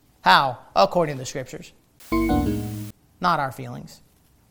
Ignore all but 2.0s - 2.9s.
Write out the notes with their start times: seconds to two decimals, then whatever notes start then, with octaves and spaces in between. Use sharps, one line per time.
2.12 G1 A#3 E4 C6 C#7
2.29 C2 F2 A#3 B3 D4 F#5
2.46 A2 G#3 D#4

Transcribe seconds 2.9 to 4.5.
not our feelings.